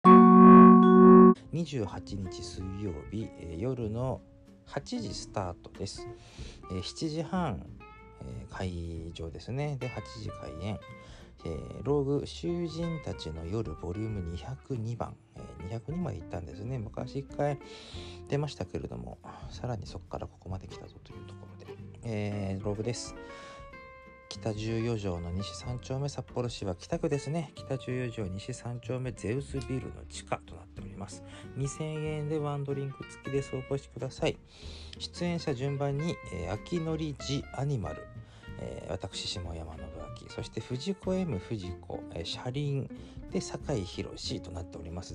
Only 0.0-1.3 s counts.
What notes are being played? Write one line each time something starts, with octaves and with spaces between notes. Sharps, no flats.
F#3 A#3 F#4 C#6
F#4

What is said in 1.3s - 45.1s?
28日水曜日、えー、夜の 8時スタートです、えー、7時半、え会場ですね。で8時開演。えー、ローグ囚人たちの夜ボリューム202番、えー、202まで行ったんですね。昔1回 出ましたけれどもさらにそこからここまで来たぞというところで、えー、ローグです。北14条の西3丁目札幌市は北区ですね。北14条西3丁目ゼウスビルの地下となっております。2000円でワンドリンク付きですお越しください。出演者順番に、えー、秋のりジアニマル。えー、私下山信 明そして藤子 M 藤子、えー、車輪 で酒井宏となっております。